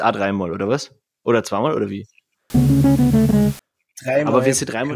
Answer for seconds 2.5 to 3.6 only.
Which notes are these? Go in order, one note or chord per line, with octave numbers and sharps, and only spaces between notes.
D2 C#3 B3
C#4
C#4
B3
A3
A3
G#3